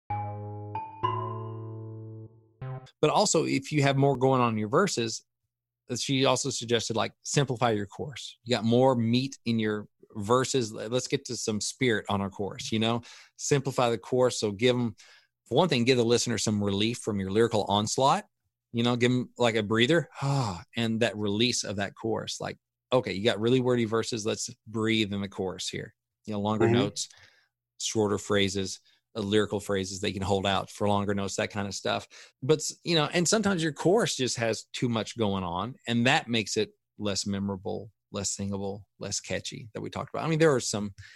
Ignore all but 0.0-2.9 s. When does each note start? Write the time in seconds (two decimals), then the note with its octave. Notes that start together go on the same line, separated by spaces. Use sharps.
0.10 G#2 G#5
0.75 A5
1.03 A2 F#4 B5 C6
2.62 C3